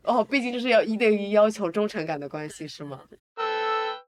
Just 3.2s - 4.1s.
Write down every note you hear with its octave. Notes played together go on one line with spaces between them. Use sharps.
A4 B4 G5 E6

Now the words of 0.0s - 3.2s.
哦，毕竟就是要一对一要求忠诚感的关系，是吗？